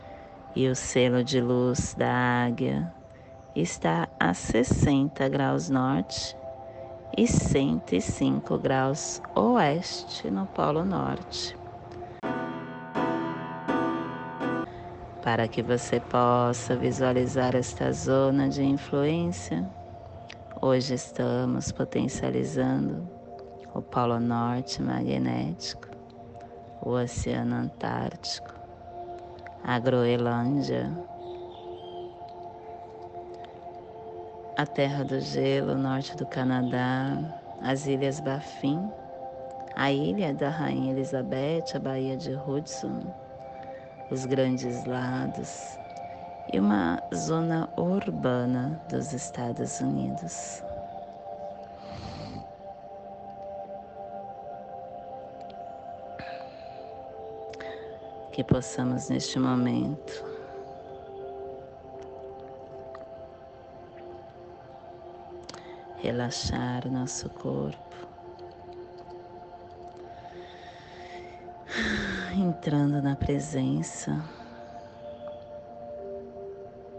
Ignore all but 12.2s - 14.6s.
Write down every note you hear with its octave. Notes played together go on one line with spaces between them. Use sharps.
E2 C3 E3 B3
E2 C3 E3 B3
E2 C3 E3 B3
C3 E3 B3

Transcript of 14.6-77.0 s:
Para que você possa visualizar esta zona de influência, hoje estamos potencializando o Polo Norte magnético, o Oceano Antártico, a Groenlândia a Terra do Gelo, norte do Canadá, as Ilhas Baffin, a Ilha da Rainha Elizabeth, a Baía de Hudson, os Grandes Lados e uma zona urbana dos Estados Unidos. Que possamos neste momento relaxar nosso corpo, entrando na presença.